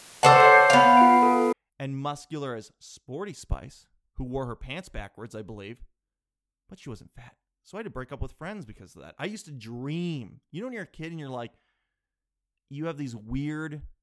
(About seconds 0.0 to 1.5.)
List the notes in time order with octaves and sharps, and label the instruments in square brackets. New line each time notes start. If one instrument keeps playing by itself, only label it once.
[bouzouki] A4 C5 F#5 [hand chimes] A5 C6 D6
[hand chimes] C#5 G6 C7
[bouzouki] B3 F5
[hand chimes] F4 C7 D7
A4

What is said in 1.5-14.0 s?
and muscular as Sporty Spice, who wore her pants backwards, I believe, but she wasn't fat. So I had to break up with friends because of that. I used to dream. You know, when you're a kid and you're like, you have these weird